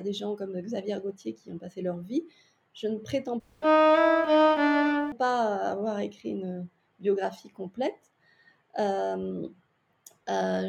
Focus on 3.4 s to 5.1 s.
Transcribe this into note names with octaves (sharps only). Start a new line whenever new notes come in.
D#4
E4
D#4
D4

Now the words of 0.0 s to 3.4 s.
a des gens comme Xavier Gauthier qui ont passé leur vie. Je ne prétends